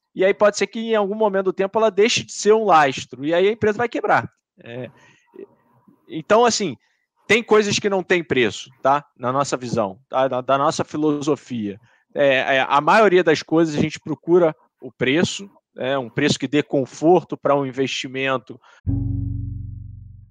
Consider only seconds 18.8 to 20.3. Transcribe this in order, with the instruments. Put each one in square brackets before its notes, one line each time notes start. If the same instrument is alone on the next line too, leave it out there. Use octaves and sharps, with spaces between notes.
[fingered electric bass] F#1 A#2 C#4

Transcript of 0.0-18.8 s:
e aí pode ser que em algum momento do tempo ela deixe de ser um lastro, e aí a empresa vai quebrar. É, então, assim, tem coisas que não tem preço, tá? Na nossa visão, tá? da, da nossa filosofia. É, é, a maioria das coisas a gente procura o preço, é, um preço que dê conforto para um investimento